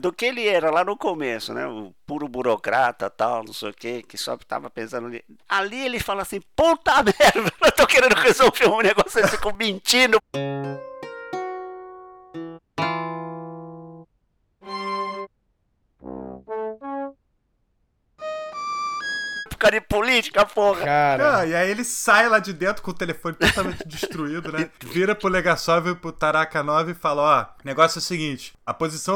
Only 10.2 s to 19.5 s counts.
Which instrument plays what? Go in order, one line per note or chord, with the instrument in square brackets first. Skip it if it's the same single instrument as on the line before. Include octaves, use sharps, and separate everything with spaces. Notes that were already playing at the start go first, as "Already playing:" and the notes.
[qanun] C#3
C5
A#4
F#4
E3
[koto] E3 F4
[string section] G3 C6
[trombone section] C2
A3
C#4
[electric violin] D#5
D6
G#6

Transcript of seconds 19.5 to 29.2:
por causa de política, porra. Cara. Ah, e aí ele sai lá de dentro com o telefone totalmente destruído, né? Vira pro Legasov e pro Tarakanov e fala, ó, negócio é o seguinte, a posição